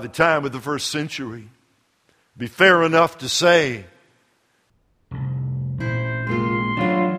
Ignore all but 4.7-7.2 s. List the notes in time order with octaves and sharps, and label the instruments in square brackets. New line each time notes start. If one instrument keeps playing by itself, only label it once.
[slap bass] F1 C2
[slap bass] A1 A#2 C4 [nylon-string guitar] E4 [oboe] C5
[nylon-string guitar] C3 A#3 F4 [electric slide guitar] G#3 [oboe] C6
[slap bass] E3 A3 [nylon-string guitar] F#3 C#5 [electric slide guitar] D4 F4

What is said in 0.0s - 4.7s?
the time of the first century, be fair enough to say